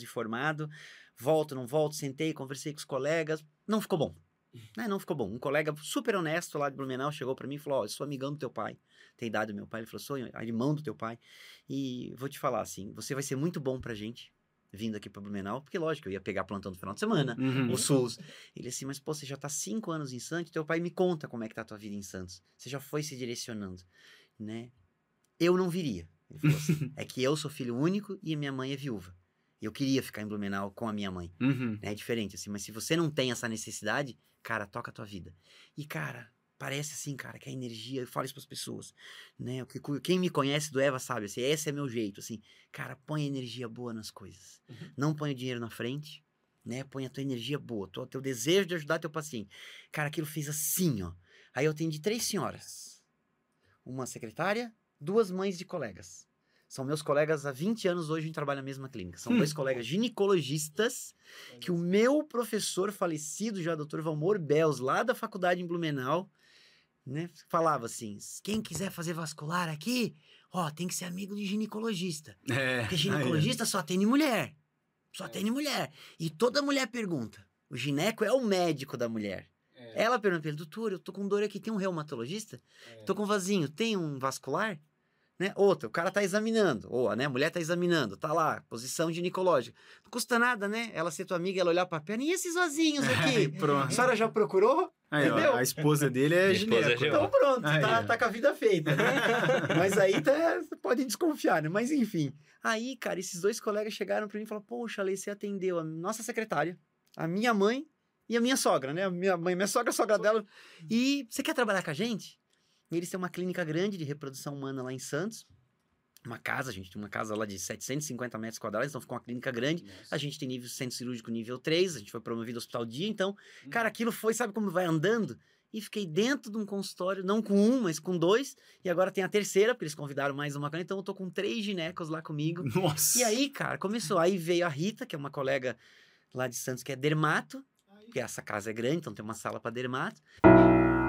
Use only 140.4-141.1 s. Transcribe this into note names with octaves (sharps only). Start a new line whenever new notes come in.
B1 E4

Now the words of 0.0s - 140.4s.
de formado, volto, não volto, sentei, conversei com os colegas, não ficou bom. Né, não ficou bom. Um colega super honesto lá de Blumenau chegou para mim e falou: Ó, oh, eu sou amigão do teu pai. Tem idade do meu pai. Ele falou: sou irmão do teu pai. E vou te falar assim: você vai ser muito bom pra gente. vindo aqui para Blumenau, porque lógico, eu ia pegar plantão no final de semana, Uhum. o SUS. Ele assim, mas pô, você já tá cinco anos em Santos, teu pai me conta como é que tá a tua vida em Santos. Você já foi se direcionando, né? Eu não viria. Ele falou assim, é que eu sou filho único e minha mãe é viúva. Eu queria ficar em Blumenau com a minha mãe. Uhum. É diferente, assim, mas se você não tem essa necessidade, cara, toca a tua vida. E, cara, parece assim, cara, que a energia, eu falo isso pras pessoas, né? Quem me conhece do Eva sabe, assim, esse é meu jeito, assim, cara, põe energia boa nas coisas. Não põe o dinheiro na frente, né? Põe a tua energia boa, o teu desejo de ajudar teu paciente. Cara, aquilo fez assim, ó. Aí eu atendi três senhoras. Uma secretária, duas mães de colegas. São meus colegas há 20 anos, hoje a gente trabalha na mesma clínica. São dois colegas ginecologistas que o meu professor falecido já, Dr. Valmor Bells, lá da faculdade em Blumenau, né, falava assim: quem quiser fazer vascular aqui, ó, tem que ser amigo de ginecologista. É. Porque ginecologista só atende mulher. Só atende mulher. E toda mulher pergunta. O gineco é o médico da mulher. Ela pergunta pra ele, doutor, eu tô com dor aqui, tem um reumatologista? Tô com vasinho, tem um vascular? Né? Outra, o cara tá examinando, ou né, a mulher tá examinando, tá lá, posição ginecológica. Não custa nada, né? Ela ser tua amiga, ela olhar pra perna, e esses vasinhos aqui? pronto. a senhora já procurou? Aí, ó, Entendeu? a esposa dele é é gineco. gineco. Então pronto, Aí, tá, tá com a vida feita, né? Mas aí tá, você pode desconfiar, né? Mas enfim. Aí, cara, esses dois colegas chegaram pra mim e falaram: Poxa, Lei, você atendeu a nossa secretária, a minha mãe e a minha sogra, né? A minha mãe, minha sogra, a sogra dela. E você quer trabalhar com a gente? E eles têm uma clínica grande de reprodução humana lá em Santos. Uma casa, a gente tem uma casa lá de 750 metros quadrados, então ficou uma clínica grande. A gente tem nível centro cirúrgico nível 3, a gente foi promovido ao hospital dia, então, cara, aquilo foi, sabe como vai andando? E fiquei dentro de um consultório, não com um, mas com dois, e agora tem a terceira, porque eles convidaram mais uma, então eu tô com três ginecos lá comigo. Nossa. E aí, cara, começou. Aí veio a Rita, que é uma colega lá de Santos, que é dermato, porque essa casa é grande, então tem uma sala pra dermato.